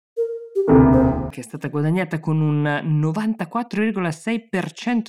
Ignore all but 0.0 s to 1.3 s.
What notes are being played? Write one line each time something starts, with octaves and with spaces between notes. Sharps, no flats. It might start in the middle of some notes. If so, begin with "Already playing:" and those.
A#4
G4
E1 D2 C3 E3 A#3 A4
C5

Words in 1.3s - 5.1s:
che è stata guadagnata con un 94,6%